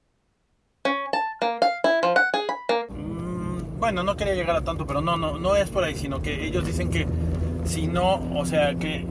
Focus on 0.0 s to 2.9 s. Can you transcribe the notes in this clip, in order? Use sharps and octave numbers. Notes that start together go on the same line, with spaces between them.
C#4
A5
A#3
F5
E4
F3
F#5
G#4
B5
A#3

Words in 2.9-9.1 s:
Mm, Bueno, no quería llegar a tanto, pero no, no, no es por ahí, sino que ellos dicen que si no, o sea, que,